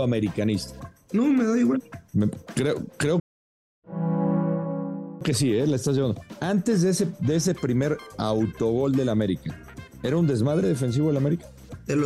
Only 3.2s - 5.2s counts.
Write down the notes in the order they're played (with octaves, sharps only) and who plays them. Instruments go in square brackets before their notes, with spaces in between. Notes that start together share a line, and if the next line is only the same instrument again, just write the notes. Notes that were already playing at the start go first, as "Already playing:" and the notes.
[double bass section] E3 G3 C#4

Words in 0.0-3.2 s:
americanista. No, me da igual. Me- creo, creo